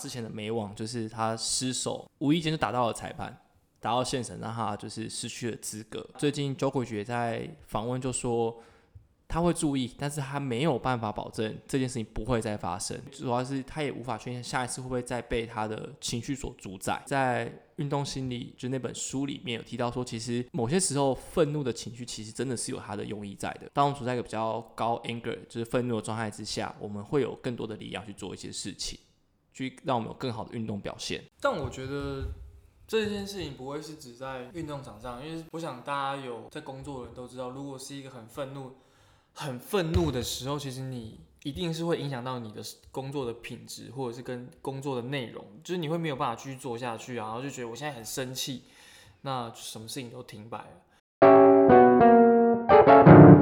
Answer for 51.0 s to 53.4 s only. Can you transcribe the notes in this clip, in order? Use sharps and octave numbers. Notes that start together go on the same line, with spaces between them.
C#4 G4 C#5 E5
B3 F#4
A#3
G#4 A4 D5 G5
C#4 A4 C#5 E5 F5 G#5
F#2 A2 D3 D#3 F3 F#3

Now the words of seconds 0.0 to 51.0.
之前的美网就是他失手，无意间就打到了裁判，打到线神，让他就是失去了资格。最近 Jokovic 也在访问就说，他会注意，但是他没有办法保证这件事情不会再发生。主要是他也无法确定下一次会不会再被他的情绪所主宰。在运动心理就那本书里面有提到说，其实某些时候愤怒的情绪其实真的是有它的用意在的。当我们处在一个比较高 anger 就是愤怒的状态之下，我们会有更多的力量去做一些事情，去让我们有更好的运动表现。但我觉得这件事情不会是只在运动场上，因为我想大家有在工作的人都知道，如果是一个很愤怒、很愤怒的时候，其实你一定是会影响到你的工作的品质，或者是跟工作的内容，就是你会没有办法继续做下去啊，然后就觉得我现在很生气，那什么事情都停摆了。